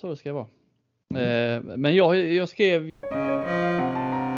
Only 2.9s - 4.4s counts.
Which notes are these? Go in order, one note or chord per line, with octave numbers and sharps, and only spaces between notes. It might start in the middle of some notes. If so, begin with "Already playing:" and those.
C#5
C#3 D#5
D#5
C#5
F3 D#5
F5
C3 F#5
A5
A#5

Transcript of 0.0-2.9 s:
så det ska vara. Mm. Men jag, jag skrev